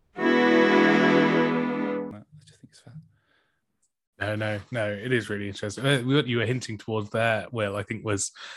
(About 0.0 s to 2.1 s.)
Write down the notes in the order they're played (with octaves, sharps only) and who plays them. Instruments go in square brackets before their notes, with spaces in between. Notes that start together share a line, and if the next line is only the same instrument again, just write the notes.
[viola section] E3 G#3 B3 D4 E4 F#4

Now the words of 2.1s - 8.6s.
that. I just think it's fair. No no no it is really interesting. Uh, what you were hinting towards there will i think was